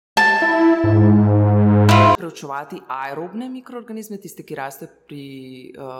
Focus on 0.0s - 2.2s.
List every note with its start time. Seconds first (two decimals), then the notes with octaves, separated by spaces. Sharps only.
0.17 A5
0.42 E4
0.84 G#2
1.89 E4 F4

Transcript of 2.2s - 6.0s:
preučevati aerobne mikroorganizme, tiste, ki rastejo pri uh,